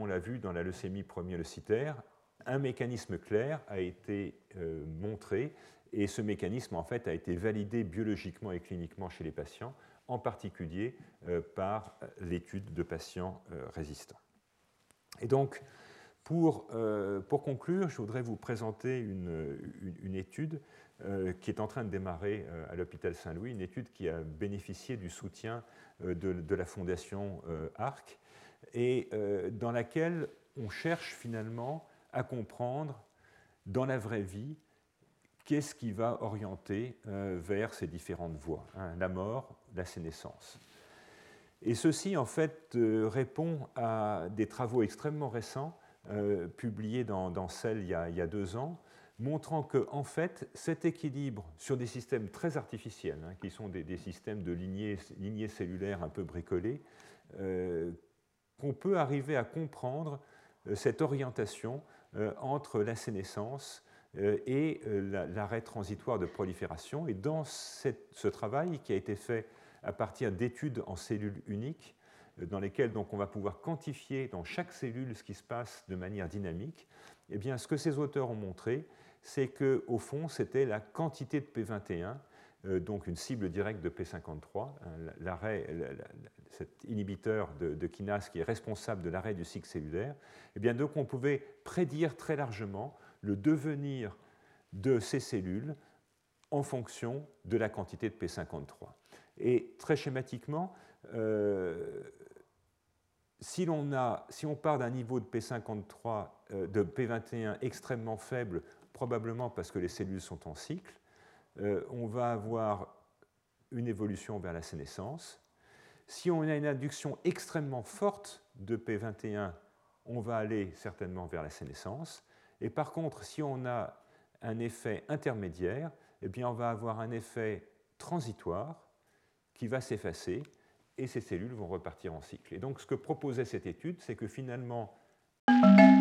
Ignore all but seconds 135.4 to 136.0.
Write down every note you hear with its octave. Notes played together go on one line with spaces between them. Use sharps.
B3
G3
C4 E5